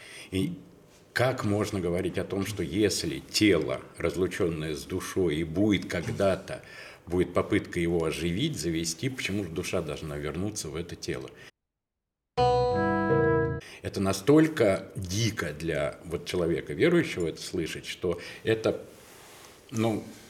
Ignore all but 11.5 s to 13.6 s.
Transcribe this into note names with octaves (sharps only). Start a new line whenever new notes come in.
C2 B2 B3
G1 G2 E4
E1 A1 C#3 A#4